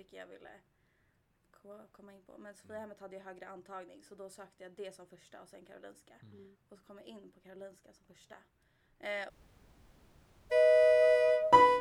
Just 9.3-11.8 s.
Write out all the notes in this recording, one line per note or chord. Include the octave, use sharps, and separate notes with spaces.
B4 D#5
B4 B5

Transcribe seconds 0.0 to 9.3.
vilka jag ville ko- komma in på. Men Sofiahemmet hade ju högre antagning så då sökte jag det som första och sen Karolinska. Mm. Och så kom jag in på Karolinska som första. Eh,